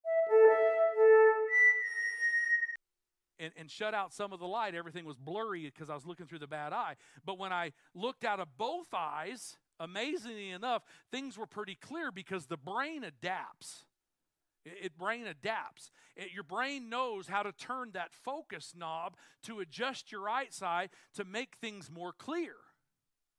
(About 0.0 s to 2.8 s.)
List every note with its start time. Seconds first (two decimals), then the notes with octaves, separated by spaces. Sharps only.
0.05 E5
0.28 A4
0.48 E5
0.93 A4
1.50 B6
1.82 A#6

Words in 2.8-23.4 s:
and, and, shut out some of the light, everything was blurry because I was looking through the bad eye. But when I looked out of both eyes, amazingly enough, things were pretty clear because the brain adapts. It, brain adapts. It, your brain knows how to turn that focus knob to adjust your eyesight to make things more clear.